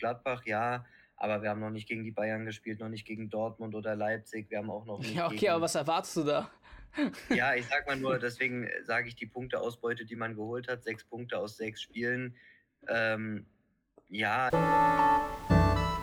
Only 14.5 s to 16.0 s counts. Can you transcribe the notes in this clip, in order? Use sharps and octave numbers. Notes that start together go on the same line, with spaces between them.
E3 C#4 D4 A4
A5 C#6
B1 F#2 E3 A3 D4 A5
B5 E6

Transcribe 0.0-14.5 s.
Gladbach, ja, aber wir haben noch nicht gegen die Bayern gespielt, noch nicht gegen Dortmund oder Leipzig. Wir haben auch noch nicht. Ja, okay, aber was erwartest du da? ja, ich sag mal nur, deswegen sage ich die Punkteausbeute, die man geholt hat, sechs Punkte aus sechs Spielen. Ähm, ja,